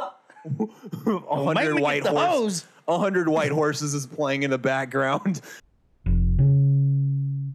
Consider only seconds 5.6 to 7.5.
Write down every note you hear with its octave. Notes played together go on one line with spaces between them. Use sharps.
F1
C#3